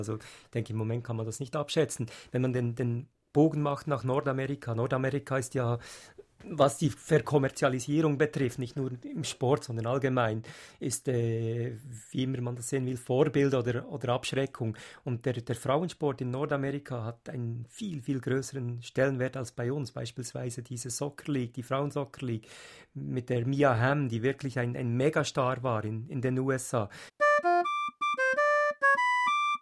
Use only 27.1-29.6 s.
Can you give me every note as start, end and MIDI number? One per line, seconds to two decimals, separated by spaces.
27.21 27.38 74
27.44 27.61 65
27.65 27.88 86
28.02 28.13 86
28.18 28.33 72
28.37 28.70 74
28.82 28.94 73
28.97 29.27 83
29.27 29.54 86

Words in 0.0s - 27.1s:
Also ich denke, im Moment kann man das nicht abschätzen. Wenn man den, den Bogen macht nach Nordamerika. Nordamerika ist ja was die Verkommerzialisierung betrifft, nicht nur im Sport, sondern allgemein, ist, äh, wie immer man das sehen will, Vorbild oder, oder Abschreckung. Und der, der Frauensport in Nordamerika hat einen viel, viel größeren Stellenwert als bei uns. Beispielsweise diese Soccer League, die Frauensoccer League mit der Mia Hamm, die wirklich ein, ein Megastar war in, in den USA.